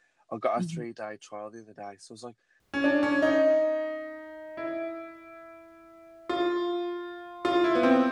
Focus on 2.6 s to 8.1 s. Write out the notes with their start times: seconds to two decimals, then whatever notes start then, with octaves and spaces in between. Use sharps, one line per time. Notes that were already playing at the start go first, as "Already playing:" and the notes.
2.74 C#4
2.84 D4
3.03 C#4
3.22 D#4
4.57 E4
6.29 F4
7.45 F4
7.64 E4
7.75 B3
7.83 C4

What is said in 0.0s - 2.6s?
I got a Mhm. three day trial the other day, so I was like,